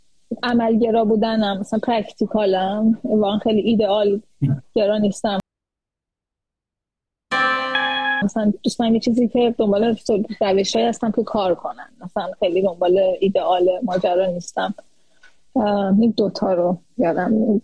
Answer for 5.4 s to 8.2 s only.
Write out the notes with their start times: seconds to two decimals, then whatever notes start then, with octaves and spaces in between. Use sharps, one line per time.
7.31 C4 D5 E5
7.75 G#5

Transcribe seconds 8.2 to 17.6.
مثلا دوست یه چیزی که دنبال روش هستم که کار کنن مثلا خیلی دنبال ایدئال ماجرا نیستم. این دوتا رو یادم